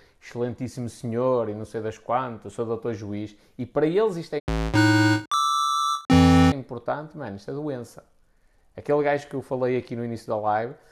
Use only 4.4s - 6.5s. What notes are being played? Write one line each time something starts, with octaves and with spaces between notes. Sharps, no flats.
A1
A2 D#4 F#6
D6 E6
F2 E3 C4